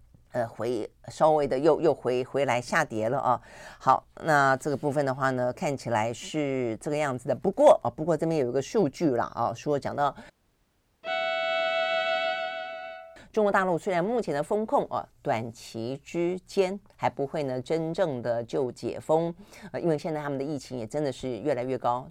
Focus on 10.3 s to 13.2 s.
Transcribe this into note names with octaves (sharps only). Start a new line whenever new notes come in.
E5 F#5